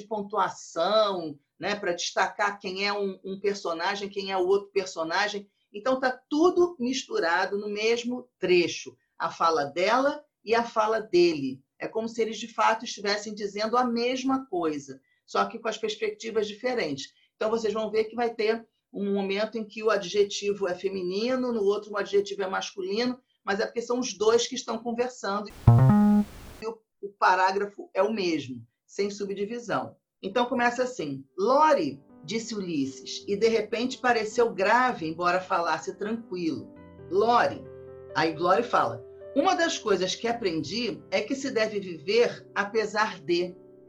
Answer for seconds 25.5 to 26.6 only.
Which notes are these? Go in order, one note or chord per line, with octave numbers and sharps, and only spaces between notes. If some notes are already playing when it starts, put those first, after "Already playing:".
A#2
C3
G#3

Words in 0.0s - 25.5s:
pontuação, né, para destacar quem é um, um, personagem, quem é o outro personagem. Então, está tudo misturado no mesmo trecho. A fala dela e a fala dele. É como se eles, de fato, estivessem dizendo a mesma coisa, só que com as perspectivas diferentes. Então, vocês vão ver que vai ter um momento em que o adjetivo é feminino, no outro o adjetivo é masculino, mas é porque são os dois que estão conversando